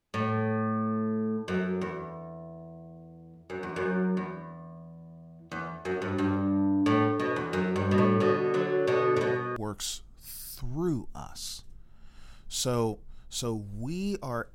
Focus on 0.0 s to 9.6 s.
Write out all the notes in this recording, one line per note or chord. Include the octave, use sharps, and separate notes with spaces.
A2
F#2
E2
F#2
E2
F#2
E2
E2
F#2
G2
G2
A2
B2
E2
F#2
G2
B2
A2
B2 D3
D3 F#3
B2 D3
A2
B2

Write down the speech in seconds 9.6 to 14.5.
works through us. So so we are